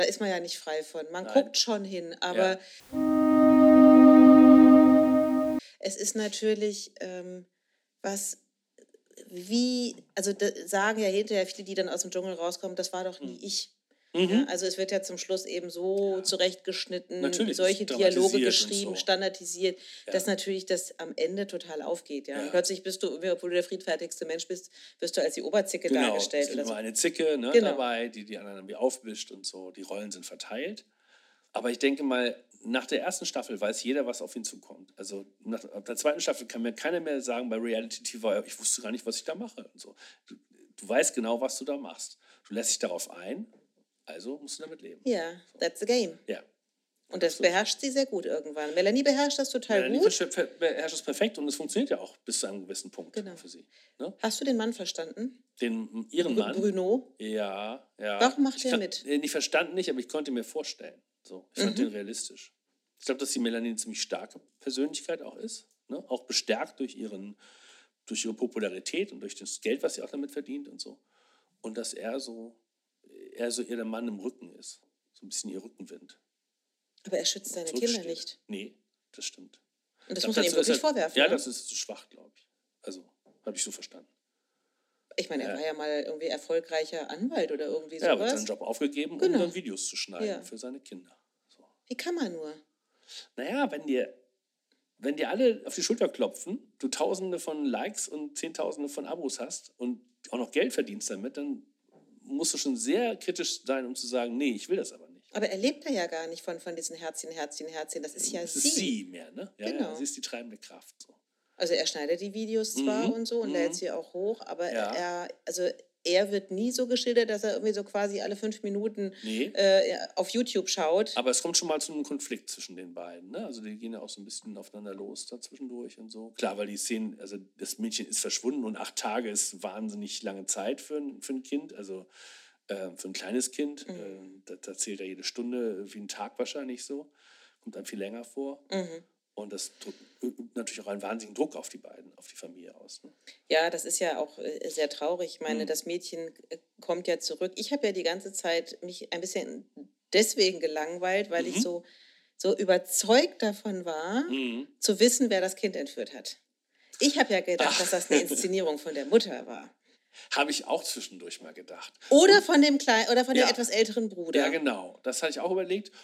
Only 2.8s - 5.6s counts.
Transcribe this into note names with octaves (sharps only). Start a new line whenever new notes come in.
C4 D#4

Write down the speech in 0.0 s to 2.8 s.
Da ist man ja nicht frei von. Man Nein. guckt schon hin, aber Ja.